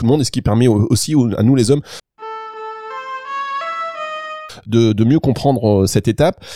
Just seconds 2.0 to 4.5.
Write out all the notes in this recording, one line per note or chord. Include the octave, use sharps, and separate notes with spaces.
A4
A4
C5
C#5
E5
D#5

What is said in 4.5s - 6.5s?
de, mieux comprendre cette étape.